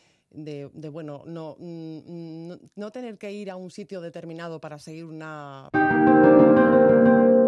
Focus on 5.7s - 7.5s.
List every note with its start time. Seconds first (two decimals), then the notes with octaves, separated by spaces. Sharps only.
5.74 D#4 G4
5.90 A#3
6.07 C4
6.23 A#3 D4
6.39 A#3 D4
6.56 C4
6.72 C4
6.89 A#3
7.05 C4